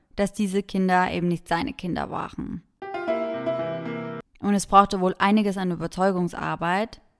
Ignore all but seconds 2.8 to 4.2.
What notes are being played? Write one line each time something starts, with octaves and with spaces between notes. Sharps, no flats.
G4
F4
A#3 E4
C3
E4
E3
C3 A#3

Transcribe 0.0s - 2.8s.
dass diese Kinder eben nicht seine Kinder waren.